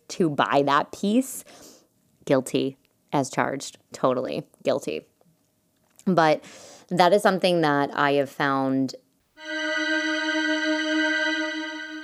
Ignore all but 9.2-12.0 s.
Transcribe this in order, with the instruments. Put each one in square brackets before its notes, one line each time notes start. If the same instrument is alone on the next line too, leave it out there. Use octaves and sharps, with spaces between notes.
[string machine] D#4 F#6 G6 B6